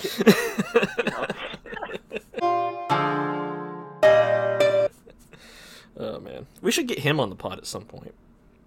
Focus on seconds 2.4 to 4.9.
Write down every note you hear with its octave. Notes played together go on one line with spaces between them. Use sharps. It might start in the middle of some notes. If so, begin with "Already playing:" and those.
Already playing: A#2 G3 F4
D3 F3 G#3
A#2 G3 D#5
D5